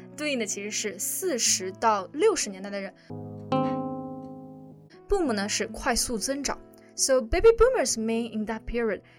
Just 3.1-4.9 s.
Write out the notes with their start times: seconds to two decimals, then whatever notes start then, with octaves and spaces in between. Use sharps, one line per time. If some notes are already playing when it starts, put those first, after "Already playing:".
Already playing: G#2 D#3 G#3 B3
3.51 D#3 G#3 B3 C4 D4